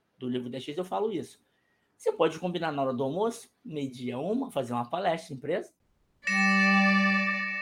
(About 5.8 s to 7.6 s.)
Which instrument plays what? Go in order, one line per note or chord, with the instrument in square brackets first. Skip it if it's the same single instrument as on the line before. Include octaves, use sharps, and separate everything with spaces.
[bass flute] G3 [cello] D5 [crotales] A#6 C#7 E7